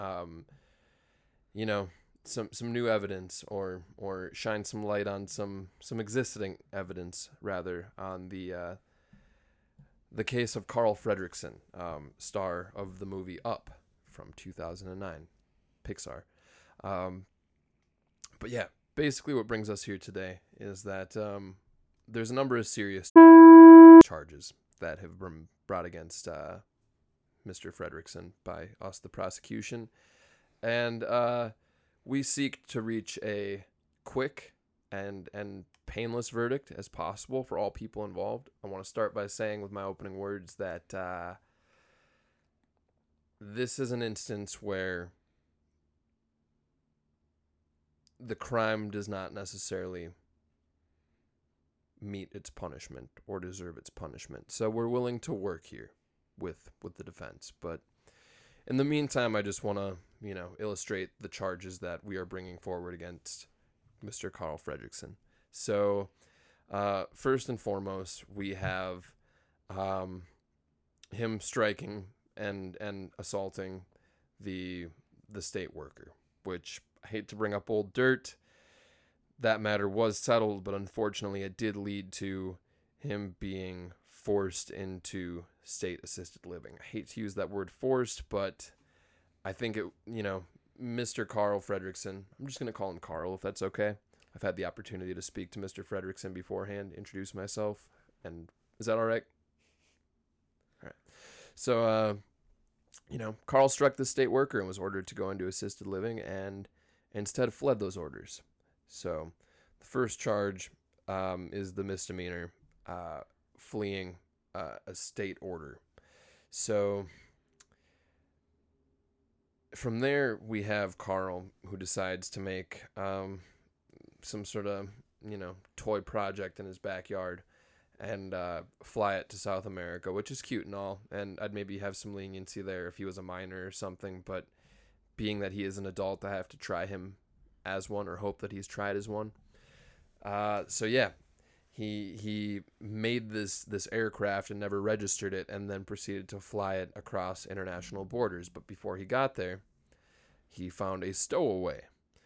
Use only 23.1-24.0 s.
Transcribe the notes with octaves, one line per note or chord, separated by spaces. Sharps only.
E4